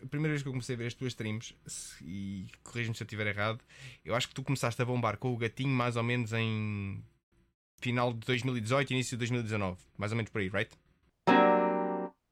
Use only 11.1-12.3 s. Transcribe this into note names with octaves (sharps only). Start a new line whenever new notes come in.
F#3 G3 A#3 C4 D4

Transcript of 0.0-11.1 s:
A primeira vez que eu comecei a ver as tuas streams, e corrijo-me se eu estiver errado, eu acho que tu começaste a bombar com o gatinho mais ou menos em final de 2018, início de 2019. Mais ou menos por aí, right?